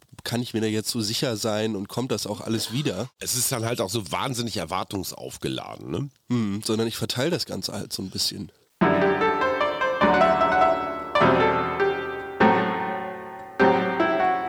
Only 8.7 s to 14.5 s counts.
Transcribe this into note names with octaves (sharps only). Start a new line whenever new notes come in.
F#2 D3 G3 E4
G4
A4
C5
D5
C5
D2 D3 F#3 D5
F#5
E5
E5
F#5
E5
D5
E2 B2 G3 C4 E5
A4
G4
A2 F#3 A3 C4
A2 F#3 C4 G4
E4
F#4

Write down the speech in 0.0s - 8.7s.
kann ich mir da jetzt so sicher sein und kommt das auch alles wieder? Es ist dann halt auch so wahnsinnig erwartungsaufgeladen. Ne? Hm, sondern ich verteile das Ganze halt so ein bisschen.